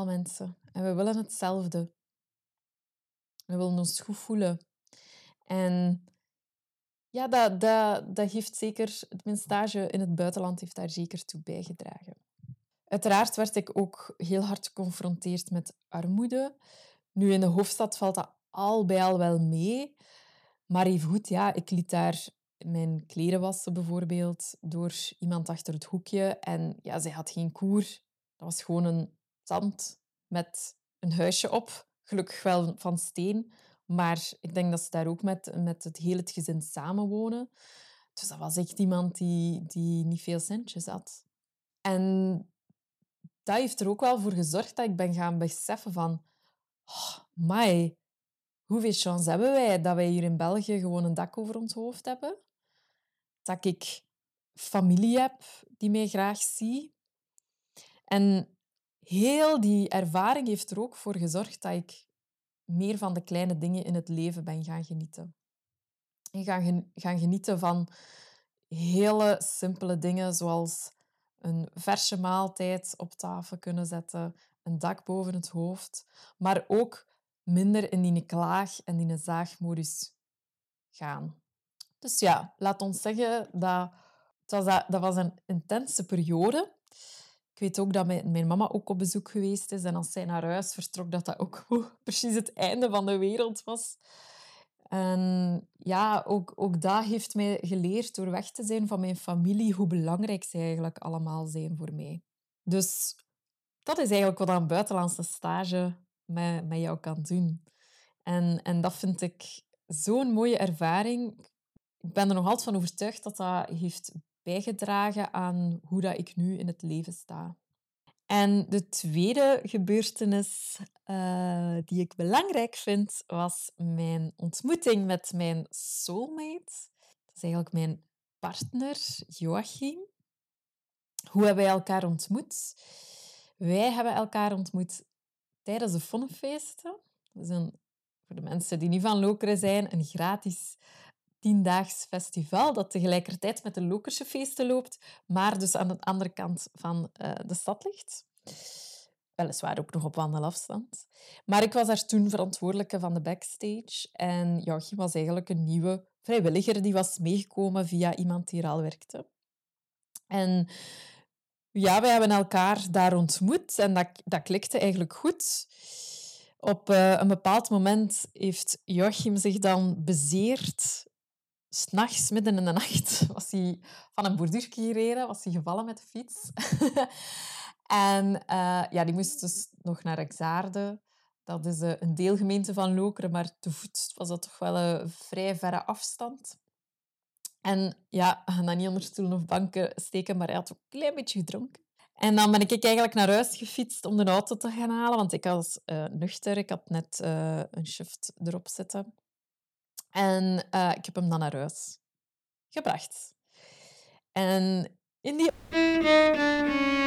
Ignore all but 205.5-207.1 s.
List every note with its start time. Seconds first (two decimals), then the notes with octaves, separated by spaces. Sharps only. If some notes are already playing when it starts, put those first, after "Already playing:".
205.72 E4
206.04 D#4
206.37 D4
206.68 C#4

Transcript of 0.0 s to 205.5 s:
mensen. En we willen hetzelfde. We willen ons goed voelen. En ja, dat, dat, dat heeft zeker... Mijn stage in het buitenland heeft daar zeker toe bijgedragen. Uiteraard werd ik ook heel hard geconfronteerd met armoede. Nu, in de hoofdstad valt dat al bij al wel mee. Maar even goed, ja, ik liet daar mijn kleren wassen bijvoorbeeld door iemand achter het hoekje. En ja, zij had geen koer. Dat was gewoon een zand met een huisje op. Gelukkig wel van steen. Maar ik denk dat ze daar ook met, met het hele gezin samenwonen. Dus dat was echt iemand die, die niet veel centjes had. En dat heeft er ook wel voor gezorgd dat ik ben gaan beseffen van... Oh, my, hoeveel chance hebben wij dat wij hier in België gewoon een dak over ons hoofd hebben? Dat ik familie heb die mij graag zie. En heel die ervaring heeft er ook voor gezorgd dat ik meer van de kleine dingen in het leven ben gaan genieten. En gaan genieten van hele simpele dingen zoals een verse maaltijd op tafel kunnen zetten, een dak boven het hoofd, maar ook minder in die klaag- en die zaagmodus gaan. Dus ja, laat ons zeggen dat dat, was, dat was een intense periode. Ik weet ook dat mijn, mijn, mama ook op bezoek geweest is. En als zij naar huis vertrok, dat dat ook precies het einde van de wereld was. En ja, ook, ook dat heeft mij geleerd door weg te zijn van mijn familie, hoe belangrijk ze eigenlijk allemaal zijn voor mij. Dus dat is eigenlijk wat een buitenlandse stage met, met jou kan doen. En, en dat vind ik zo'n mooie ervaring. Ik ben er nog altijd van overtuigd dat dat heeft bijgedragen aan hoe dat ik nu in het leven sta. En de tweede gebeurtenis uh, die ik belangrijk vind, was mijn ontmoeting met mijn soulmate. Dat is eigenlijk mijn partner, Joachim. Hoe hebben wij elkaar ontmoet? Wij hebben elkaar ontmoet tijdens de Fonnefeesten. Dat is een, voor de mensen die niet van Lokeren zijn, een gratis tiendaags festival dat tegelijkertijd met de Lokerse feesten loopt, maar dus aan de andere kant van uh, de stad ligt. Weliswaar ook nog op wandelafstand. Maar ik was daar toen verantwoordelijke van de backstage. En Joachim was eigenlijk een nieuwe vrijwilliger die was meegekomen via iemand die er al werkte. En ja, wij hebben elkaar daar ontmoet en dat, dat klikte eigenlijk goed. Op uh, een bepaald moment heeft Joachim zich dan bezeerd. S'nachts, midden in de nacht, was hij van een borduurtje gereden, was hij gevallen met de fiets. en uh, ja, die moest dus nog naar Exaarde. Dat is uh, een deelgemeente van Lokeren, maar te voet was dat toch wel een vrij verre afstand. En ja, hij dan niet onder stoelen of banken steken, maar hij had ook een klein beetje gedronken. En dan ben ik eigenlijk naar huis gefietst om de auto te gaan halen, want ik was uh, nuchter. Ik had net een shift erop zitten. En uh, ik heb hem dan naar huis gebracht. En in die